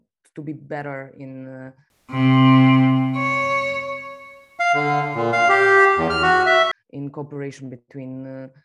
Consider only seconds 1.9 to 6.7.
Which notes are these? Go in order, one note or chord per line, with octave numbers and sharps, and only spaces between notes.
C3
C#5
F5
D3
A#2
F5
G4
E2
F6
F#4
E5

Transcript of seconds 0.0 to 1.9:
to be better in uh,